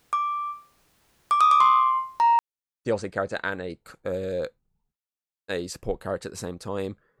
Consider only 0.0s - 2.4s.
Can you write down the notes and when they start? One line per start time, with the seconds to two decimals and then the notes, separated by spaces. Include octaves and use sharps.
0.13 D6
1.31 D6
1.41 D#6
1.51 D6
1.60 C6
2.20 A#5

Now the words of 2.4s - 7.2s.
DLC character and a uh, a support character at the same time.